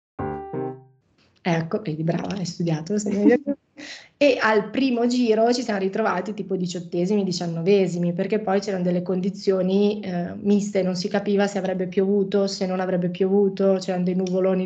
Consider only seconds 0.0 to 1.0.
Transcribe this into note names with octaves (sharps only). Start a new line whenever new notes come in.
D2 G4
C3 D#3